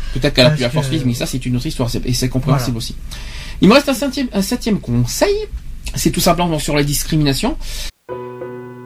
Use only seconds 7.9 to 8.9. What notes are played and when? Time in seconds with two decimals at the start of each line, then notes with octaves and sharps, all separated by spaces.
8.09 B2 B3 B4
8.41 B2 B3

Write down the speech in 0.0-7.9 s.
Peut-être qu'elle a plus la force que- physique, mais ça c'est une autre histoire c'est- et c'est compréhensible aussi. Il me reste un septième, un septième conseil. C'est tout simplement sur la discrimination.